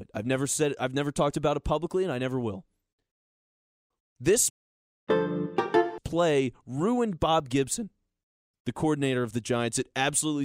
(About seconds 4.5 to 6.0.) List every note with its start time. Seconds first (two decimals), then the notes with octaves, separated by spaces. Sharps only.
5.09 G2 D3 F3 A4 C5
5.58 G4 A#4
5.74 F4 A4